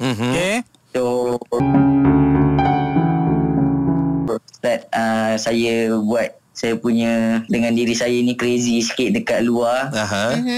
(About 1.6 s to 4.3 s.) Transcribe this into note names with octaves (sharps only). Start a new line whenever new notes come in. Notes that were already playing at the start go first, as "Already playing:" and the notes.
Already playing: D2 C#3 G5 G#5
C#3
D2
D2
G5
D2 F#5
E3
D2
C#3
E3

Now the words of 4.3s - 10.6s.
start uh, saya buat saya punya dengan diri saya ni crazy sikit dekat luar. Aha.